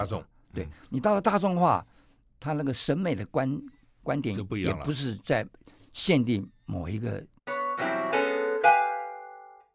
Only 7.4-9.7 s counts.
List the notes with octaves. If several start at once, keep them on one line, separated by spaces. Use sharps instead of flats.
B3 C#5
E2 B2 F#3 G3 C4 E4
G#3 B3 C#4 A4
G4 B4 F5 G5 G#5